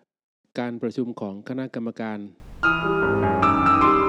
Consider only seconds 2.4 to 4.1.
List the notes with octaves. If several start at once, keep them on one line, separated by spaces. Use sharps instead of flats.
E3 D#6 F6
G3
G#1
F#2
D#3 D6 E6
D#3 E6
D#6
G3 C6 D6